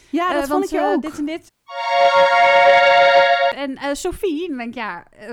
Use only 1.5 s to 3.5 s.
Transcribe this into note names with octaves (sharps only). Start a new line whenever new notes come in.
C#5 F5 A#5 C#6